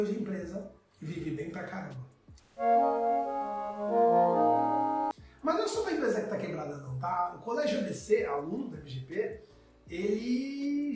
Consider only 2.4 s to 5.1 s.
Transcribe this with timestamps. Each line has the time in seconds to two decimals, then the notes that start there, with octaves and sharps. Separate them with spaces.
2.59 A#3 C#5 F5
2.75 C#4
2.81 A#4 D#5
2.92 A#3
3.02 C#4 C#5 F5
3.25 C#4 G#4 C#5
3.40 G#3
3.57 G#3
3.73 G#3
3.89 A#3 F4 A#4
4.05 F3
4.11 F4 A#4
4.21 A#3
4.28 F4
4.32 D#4 G#4
4.38 A#2
4.54 C#4
4.70 C#4
4.87 C#4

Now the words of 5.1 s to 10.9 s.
Mas não é só uma empresa que está quebrada não, tá? O Colégio ABC, aluno do MGP, ele